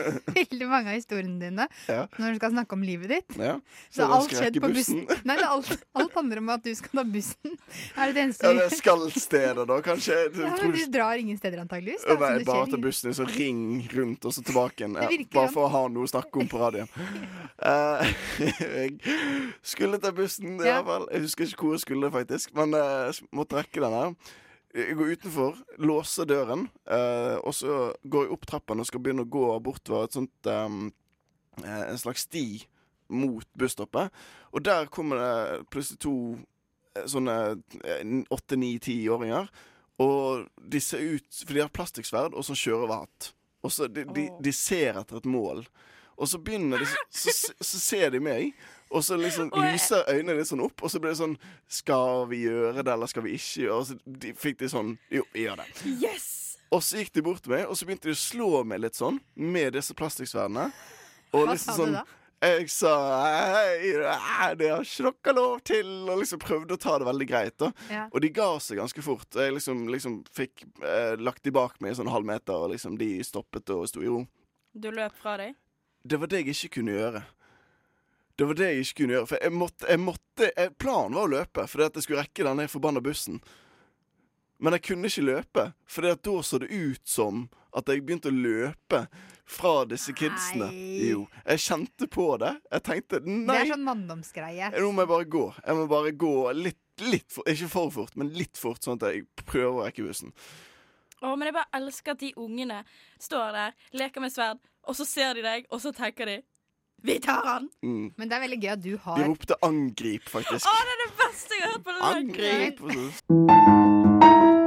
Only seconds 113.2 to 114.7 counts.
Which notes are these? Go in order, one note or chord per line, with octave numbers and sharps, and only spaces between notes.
E3
G#2 A5
G#2
G#2
G#2
E4 A#5
E4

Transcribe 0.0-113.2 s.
veldig mange av historiene dine Ja. når du skal snakke om livet ditt ja. Så så alt skal skjedd på bussen. Nei, det er alt, alt handler om at du skal ta bussen. Er det det eneste Ja, det er skallsteder, da, kanskje. Du Ja, du drar ingen steder, antageligvis. Da, Nei, bare til bussen, så ring rundt, og så tilbake igjen. Ja, bare for å ha noe å snakke om på radioen. Uh, jeg skulle ta bussen, i Ja. hvert fall. Jeg husker ikke hvor jeg skulle, faktisk, men jeg måtte rekke den her. Jeg går utenfor, låser døren, eh, og så går jeg opp trappen og skal begynne å gå bortover et sånt eh, eh, En slags sti mot busstoppet. Og der kommer det plutselig to eh, sånne åtte-ni-tiåringer. Og de ser ut For de har plastikksverd og sånn sjørøverhatt. Og så de, de, de ser etter et mål. Og så begynner de Så, så, så ser de meg, og så liksom lyser øynene litt sånn opp. Og så blir det sånn Skal vi gjøre det, eller skal vi ikke gjøre det? Og så de, fikk de sånn Jo, vi gjør det. Yes! Og så gikk de bort til meg, og så begynte de å slå meg litt sånn med disse plastikksverdene. Og Hva liksom sånn jeg sa hei, det har ikke dere lov til, og liksom prøvde å ta det veldig greit. da Ja. Og de ga seg ganske fort. Og jeg liksom, liksom fikk eh, lagt de bak meg i sånn halvmeter, og liksom de stoppet og sto i ro. Du løp fra dem? Det var det jeg ikke kunne gjøre. Det var det jeg ikke kunne gjøre. For jeg måtte, jeg måtte jeg, Planen var å løpe, fordi at jeg skulle rekke denne forbanna bussen. Men jeg kunne ikke løpe, for da så det ut som at jeg begynte å løpe fra disse kidsene. Nei. Jo. Jeg kjente på det. Jeg tenkte Det er sånn manndomsgreie. nå må jeg bare gå. Jeg må bare gå litt, litt for, Ikke for fort, men litt fort, sånn at jeg prøver å rekke bussen. Å, men jeg bare elsker at de ungene står der, leker med sverd, og så ser de deg, og så tenker de Vi tar han! Mm. Men det er veldig gøy at du De har ropte 'angrip', faktisk. Å, det er det beste jeg har hørt på den Angrip!